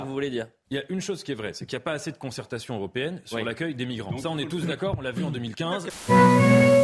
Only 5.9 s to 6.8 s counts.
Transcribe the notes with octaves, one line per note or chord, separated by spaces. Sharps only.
B2 F#3 B4
B2 G#3 C#5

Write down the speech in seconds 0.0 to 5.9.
que vous voulez dire Il y a une chose qui est vraie, c'est qu'il n'y a pas assez de concertation européenne sur Oui. l'accueil des migrants. ça, on est tous d'accord, on l'a vu en 2015,